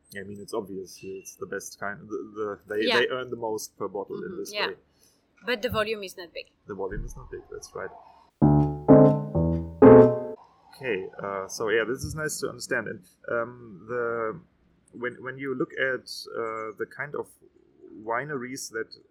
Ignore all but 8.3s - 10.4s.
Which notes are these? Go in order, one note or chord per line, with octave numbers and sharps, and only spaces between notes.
D2
D3 G#3 C4
E2
B2 A3 C4 G#4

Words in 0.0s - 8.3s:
I mean, it's obvious. It's the best kind. The, the they, yeah. they earn the most per bottle mm-hmm. in this yeah. way. But the volume is not big. The volume is not big. That's right.